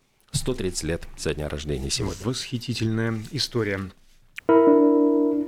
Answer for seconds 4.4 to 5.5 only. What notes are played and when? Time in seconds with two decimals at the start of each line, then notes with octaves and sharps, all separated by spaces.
4.49 E4 A#4
4.67 D4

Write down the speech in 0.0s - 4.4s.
130 лет со дня рождения сегодня. Восхитительная история.